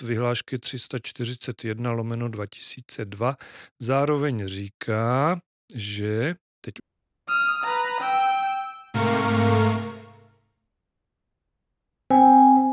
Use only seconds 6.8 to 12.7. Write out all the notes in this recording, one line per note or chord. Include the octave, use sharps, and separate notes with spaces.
D#6 F6
B4 A#5
G5 E6
G#2 C3 A3 A#4 F5 C#6
C4 G#5